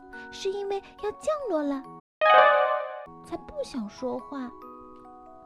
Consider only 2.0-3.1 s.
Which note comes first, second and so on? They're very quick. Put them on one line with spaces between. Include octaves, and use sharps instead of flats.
D#5 G#5 F#5 C5 D5